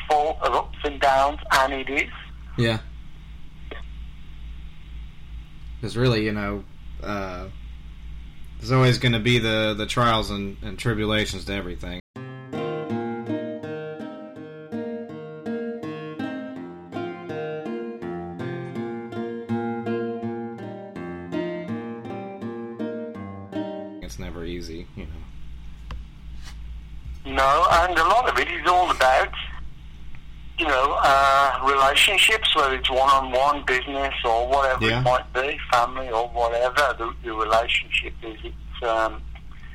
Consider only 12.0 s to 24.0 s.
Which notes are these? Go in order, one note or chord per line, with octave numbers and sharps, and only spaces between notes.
C3
D#3 C4 F4
A#2
A#3 D#4
D#3
C4 D#4
D#3
A#3 D#4
D#3
A#3 D#4
D#3
C4 D#4
F2
F3 C4 F4
D#3
A#3 F4
F2
C3 F3
A#2
A#3 F4
A#2
A#3 F4
A#2
G3 D#4
F2
F3 D#4
A#2
C4
G3
A#2
A#3 D#4
G2
G3 D#4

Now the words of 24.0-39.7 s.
It's never easy, you know. No, and a lot of it is all about, you know, uh, relationships, whether it's one-on-one business or whatever Yeah. it might be, family or whatever. The, the relationship is it's um,